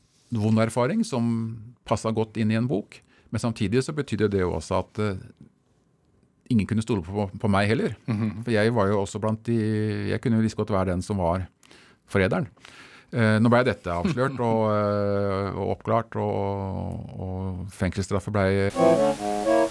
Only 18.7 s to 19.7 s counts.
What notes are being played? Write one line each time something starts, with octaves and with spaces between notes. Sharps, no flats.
A2 E3 F3 C4 C#5
D3 A3 C#4
G#2
A#3 E4 C#5